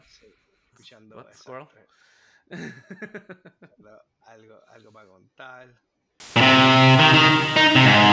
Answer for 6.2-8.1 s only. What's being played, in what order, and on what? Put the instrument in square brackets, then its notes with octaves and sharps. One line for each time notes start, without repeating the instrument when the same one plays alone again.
[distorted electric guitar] A#2
C3
D#3
D#3
D#4
C3
G#2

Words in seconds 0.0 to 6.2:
Sí, escuchando What, algo, algo para contar.